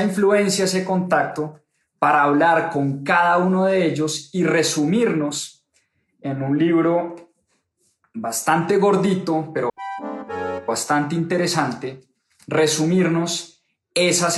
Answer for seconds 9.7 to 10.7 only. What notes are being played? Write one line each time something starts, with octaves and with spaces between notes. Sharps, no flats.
G5 B5
G#3 A3 C4 D4
F#2 A4 A#4 C#5 G#5 A#5